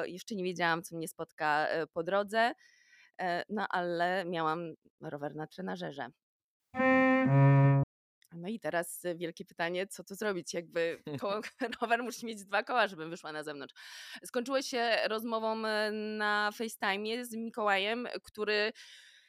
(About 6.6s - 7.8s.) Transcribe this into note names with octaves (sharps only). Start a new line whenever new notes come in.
C4
C#3